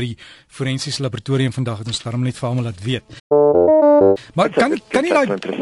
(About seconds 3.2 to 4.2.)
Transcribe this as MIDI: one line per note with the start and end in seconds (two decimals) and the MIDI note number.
3.31 3.50 50
3.54 3.64 41
3.67 3.80 63
3.82 4.00 62
4.01 4.11 43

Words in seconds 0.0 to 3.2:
die forensiese laboratorium vandag het ons daarom net vir almal laat weet.